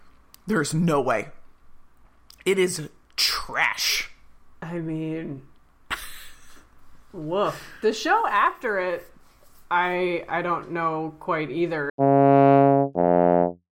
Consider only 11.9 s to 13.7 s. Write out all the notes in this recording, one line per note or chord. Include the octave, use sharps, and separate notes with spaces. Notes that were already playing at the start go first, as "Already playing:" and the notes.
C#3
F2